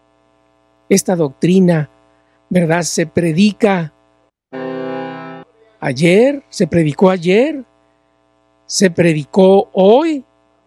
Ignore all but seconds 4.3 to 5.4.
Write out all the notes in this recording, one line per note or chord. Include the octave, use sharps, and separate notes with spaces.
C3 E3 C4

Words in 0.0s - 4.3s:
Esta doctrina, ¿verdad? Se predica